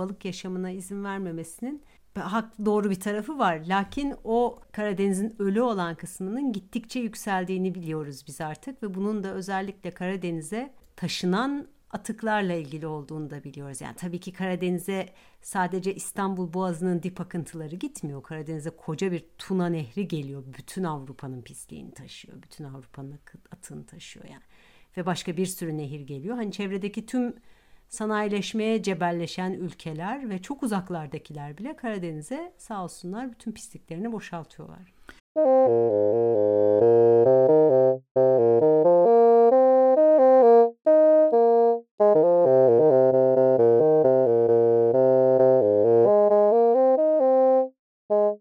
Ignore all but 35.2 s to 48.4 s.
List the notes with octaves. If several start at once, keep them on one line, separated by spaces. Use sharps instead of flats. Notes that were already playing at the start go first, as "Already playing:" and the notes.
D#4
C4
A#2
G#2
A#2
G#2
A#2
C3
D#3
C3
C3
A#2
D#3
F3
A#3
C4
D#4
C4
A#3
D#4
A#3
G#3
D#3
F3
C3
A#2
D#3
C3
C3
C3
A#2
D#3
C3
A#2
A#2
C3
C3
G#2
A#2
G#3
G#3
A#3
C4
D#4
C4
G#3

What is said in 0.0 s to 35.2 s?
balık yaşamına izin vermemesinin hak doğru bir tarafı var. Lakin o Karadeniz'in ölü olan kısmının gittikçe yükseldiğini biliyoruz biz artık ve bunun da özellikle Karadeniz'e taşınan atıklarla ilgili olduğunu da biliyoruz. Yani tabii ki Karadeniz'e sadece İstanbul Boğazı'nın dip akıntıları gitmiyor. Karadeniz'e koca bir Tuna Nehri geliyor. Bütün Avrupa'nın pisliğini taşıyor. Bütün Avrupa'nın atığını taşıyor yani. Ve başka bir sürü nehir geliyor. Hani çevredeki tüm sanayileşmeye cebelleşen ülkeler ve çok uzaklardakiler bile Karadeniz'e sağ olsunlar bütün pisliklerini boşaltıyorlar.